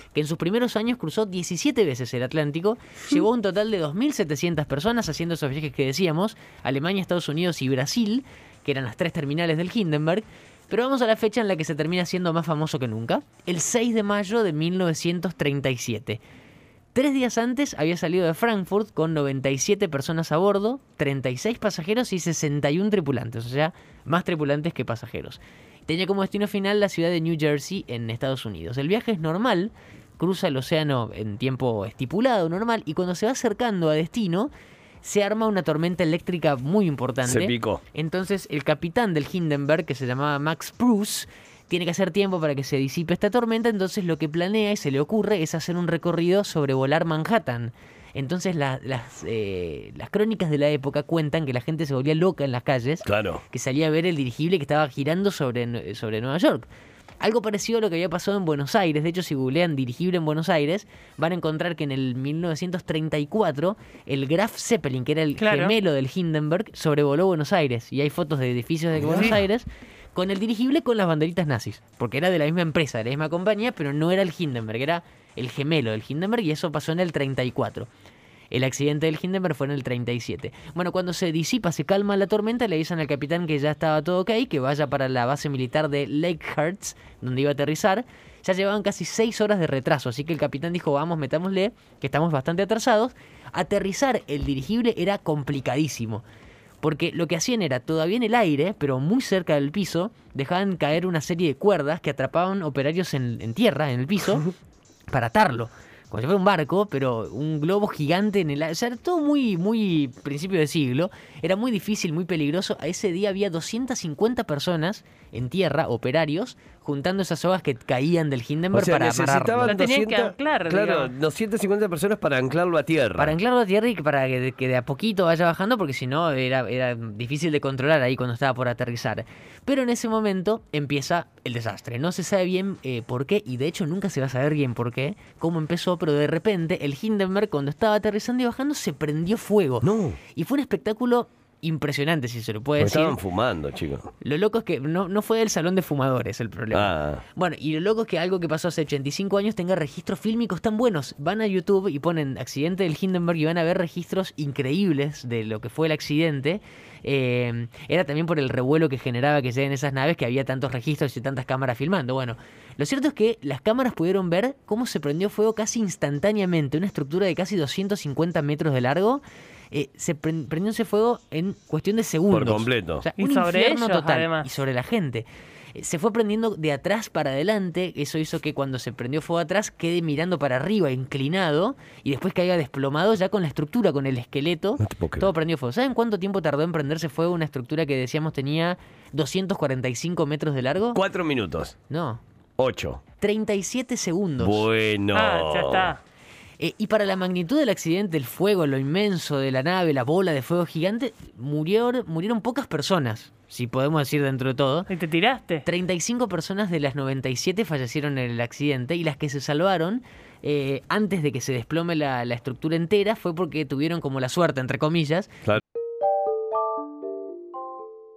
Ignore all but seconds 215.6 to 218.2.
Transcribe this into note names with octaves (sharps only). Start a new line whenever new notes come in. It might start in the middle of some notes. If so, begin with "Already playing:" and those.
A#4
D5 G5
A4
E5 A5 D6
D4
G4 A#4 E5
F4
C5 G5 C6
A4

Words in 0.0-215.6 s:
que en sus primeros años cruzó 17 veces el Atlántico, llevó un total de 2.700 personas haciendo esos viajes que decíamos, Alemania, Estados Unidos y Brasil, que eran las tres terminales del Hindenburg, pero vamos a la fecha en la que se termina siendo más famoso que nunca, el 6 de mayo de 1937. Tres días antes había salido de Frankfurt con 97 personas a bordo, 36 pasajeros y 61 tripulantes, o sea, más tripulantes que pasajeros. Tenía como destino final la ciudad de New Jersey en Estados Unidos. El viaje es normal, cruza el océano en tiempo estipulado, normal, y cuando se va acercando a destino, se arma una tormenta eléctrica muy importante. Se picó. Entonces el capitán del Hindenburg, que se llamaba Max Bruce, tiene que hacer tiempo para que se disipe esta tormenta, entonces lo que planea y se le ocurre es hacer un recorrido sobre volar Manhattan. Entonces la- las, eh, las crónicas de la época cuentan que la gente se volvía loca en las calles, Claro. que salía a ver el dirigible que estaba girando sobre, sobre Nueva York. Algo parecido a lo que había pasado en Buenos Aires. De hecho, si googlean dirigible en Buenos Aires, van a encontrar que en el 1934 el Graf Zeppelin, que era el Claro. gemelo del Hindenburg, sobrevoló Buenos Aires. Y hay fotos de edificios de Buenos Aires con el dirigible con las banderitas nazis. Porque era de la misma empresa, de la misma compañía, pero no era el Hindenburg, era el gemelo del Hindenburg y eso pasó en el 34. El accidente del Hindenburg fue en el 37. Bueno, cuando se disipa, se calma la tormenta, le dicen al capitán que ya estaba todo ok, que vaya para la base militar de Lake Hertz, donde iba a aterrizar. Ya llevaban casi seis horas de retraso, así que el capitán dijo, vamos, metámosle, que estamos bastante atrasados. Aterrizar el dirigible era complicadísimo. Porque lo que hacían era, todavía en el aire, pero muy cerca del piso, dejaban caer una serie de cuerdas que atrapaban operarios en, en tierra, en el piso, para atarlo. Como si fuera un barco, pero un globo gigante en el aire. O sea, era todo muy, muy principio de siglo. Era muy difícil, muy peligroso. A ese día había 250 personas en tierra, operarios, juntando esas sogas que caían del Hindenburg O sea, para amarrarlo. necesitaban Lo tenían que 200 anclar, Claro, digamos. 250 personas para anclarlo a tierra. Para anclarlo a tierra y que para que, que de a poquito vaya bajando, porque si no era, era difícil de controlar ahí cuando estaba por aterrizar. Pero en ese momento empieza el desastre. No se sabe bien eh, por qué, y de hecho nunca se va a saber bien por qué, cómo empezó, pero de repente el Hindenburg, cuando estaba aterrizando y bajando, se prendió fuego. No. Y fue un espectáculo impresionante, si se lo puede Porque decir. estaban fumando, chicos. Lo loco es que no, no fue el salón de fumadores el problema. Ah. Bueno, y lo loco es que algo que pasó hace 85 años tenga registros fílmicos tan buenos. Van a YouTube y ponen accidente del Hindenburg y van a ver registros increíbles de lo que fue el accidente. Eh, era también por el revuelo que generaba que lleguen esas naves que había tantos registros y tantas cámaras filmando. Bueno, lo cierto es que las cámaras pudieron ver cómo se prendió fuego casi instantáneamente. Una estructura de casi 250 metros de largo. Eh, se pren- prendió ese fuego en cuestión de segundos. completo. O sea, Y un sobre infierno ellos, total. además. Y sobre la gente. Eh, Se fue prendiendo de atrás para adelante, eso hizo que cuando se prendió fuego atrás quede mirando para arriba, inclinado, y después caiga desplomado ya con la estructura, con el esqueleto, No todo prendió fuego. ¿Saben cuánto tiempo tardó en prenderse fuego una estructura que decíamos tenía 245 metros de largo? Cuatro minutos. No, Ocho. 37 segundos. Bueno. Ah, ya está. Eh, y para la magnitud del accidente, el fuego, lo inmenso de la nave, la bola de fuego gigante, murieron, murieron pocas personas, si podemos decir dentro de todo. ¿Y te tiraste? 35 personas de las 97 fallecieron en el accidente y las que se salvaron eh, antes de que se desplome la, la estructura entera fue porque tuvieron como la suerte, entre comillas, Claro.